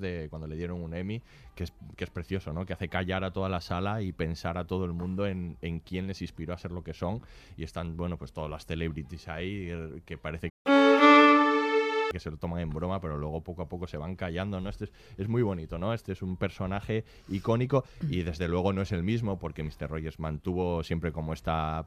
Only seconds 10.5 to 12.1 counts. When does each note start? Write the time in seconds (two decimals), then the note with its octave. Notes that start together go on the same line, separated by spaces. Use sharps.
10.67 C#4 A4
11.00 D4